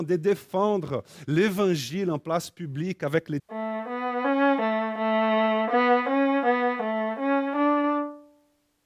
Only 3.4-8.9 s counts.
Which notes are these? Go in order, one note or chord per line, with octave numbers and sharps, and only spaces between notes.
A3
B3
C#4
A3
A3
B3
C#4
B3
A3
C#4
D4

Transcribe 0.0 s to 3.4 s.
de défendre l'évangile en place publique avec les